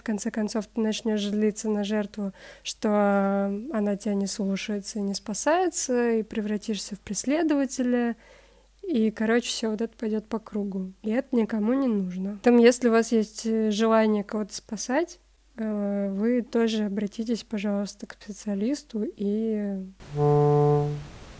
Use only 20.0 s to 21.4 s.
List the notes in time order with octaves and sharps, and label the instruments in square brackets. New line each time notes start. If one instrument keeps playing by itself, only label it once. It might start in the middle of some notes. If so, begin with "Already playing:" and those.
[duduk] D3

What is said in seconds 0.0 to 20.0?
В конце концов, ты начнешь злиться на жертву, что она тебя не слушается и не спасается, и превратишься в преследователя. И, короче, все вот это пойдет по кругу. И это никому не нужно. Там, если у вас есть э, желание кого-то спасать, э, вы тоже обратитесь, пожалуйста, к специалисту и